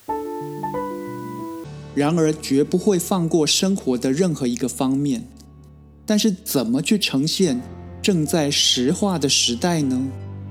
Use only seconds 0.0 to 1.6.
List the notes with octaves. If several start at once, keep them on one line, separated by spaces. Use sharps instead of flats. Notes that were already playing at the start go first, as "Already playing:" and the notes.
D4 A4 A5
F4
D3
G3
A5
D4 B4 B5
F4
B2
A3
E4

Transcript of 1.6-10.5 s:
然而，绝不会放过生活的任何一个方面。但是，怎么去呈现正在石化的时代呢？